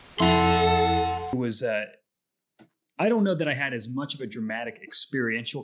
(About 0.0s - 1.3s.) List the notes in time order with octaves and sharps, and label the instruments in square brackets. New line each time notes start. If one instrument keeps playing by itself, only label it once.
[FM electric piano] F2 E4 [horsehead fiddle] A4 [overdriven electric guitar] F#5 C6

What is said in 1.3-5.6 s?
was. Uh, I don't know that I had as much of a dramatic experiential